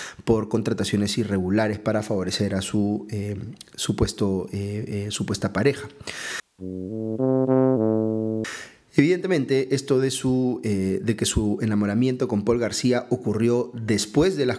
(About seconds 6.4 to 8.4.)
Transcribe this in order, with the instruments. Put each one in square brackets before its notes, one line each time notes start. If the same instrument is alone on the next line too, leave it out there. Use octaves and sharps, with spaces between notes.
[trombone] F#2
A2
C3
C3
A2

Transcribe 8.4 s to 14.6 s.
Evidentemente, esto de, su, de que su enamoramiento con Paul García ocurrió después de las